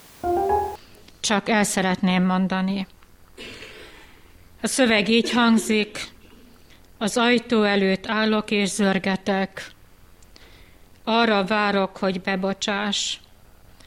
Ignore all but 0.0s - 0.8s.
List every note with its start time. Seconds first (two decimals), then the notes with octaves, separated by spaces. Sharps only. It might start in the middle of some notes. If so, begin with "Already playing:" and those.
0.23 F4 F5
0.37 G4 G5
0.49 G#4 G#5